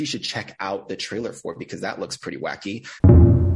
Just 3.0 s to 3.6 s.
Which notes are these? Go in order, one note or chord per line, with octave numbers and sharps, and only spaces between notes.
F#2
A#2
F2